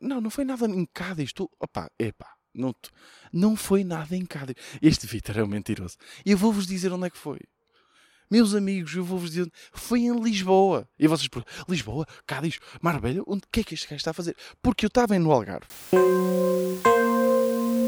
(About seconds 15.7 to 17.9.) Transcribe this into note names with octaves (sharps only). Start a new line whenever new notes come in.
F#3 C5
A#3 C5